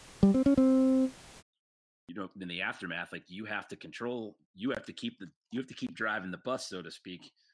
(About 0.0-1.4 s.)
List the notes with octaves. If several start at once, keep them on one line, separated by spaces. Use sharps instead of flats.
G3
C4
C#4
C4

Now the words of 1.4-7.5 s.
you know in the aftermath like you have to control you have to keep the you have to keep driving the bus so to speak